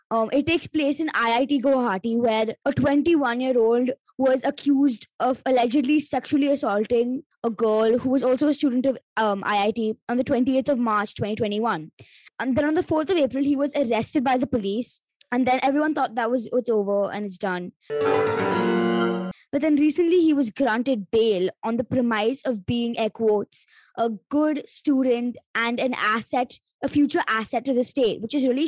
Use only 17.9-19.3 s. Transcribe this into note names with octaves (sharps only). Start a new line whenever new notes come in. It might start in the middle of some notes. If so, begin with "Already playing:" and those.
Already playing: D3
G2 C#4
B3
A#3
F#2 G3
G2
A#2 F#3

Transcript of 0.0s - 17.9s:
Um, it takes place in IIT Guwahati, where a 21 year old was accused of allegedly sexually assaulting a girl who was also a student of um, IIT on the 28th of March 2021. And then on the 4th of April, he was arrested by the police. And then everyone thought that was it's over and it's done.